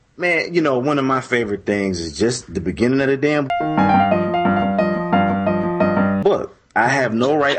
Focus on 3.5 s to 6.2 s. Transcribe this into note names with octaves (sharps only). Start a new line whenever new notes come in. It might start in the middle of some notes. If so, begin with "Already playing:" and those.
Already playing: F5
D#3
G2 G#5
G5
G2
F5
F3 D#5
F3
F5
G2
F5
G2
F3 D#5
F3
G2 F5
G2
F3 D#5
F3
G2 D#5
G2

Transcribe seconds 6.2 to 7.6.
book. I have no right.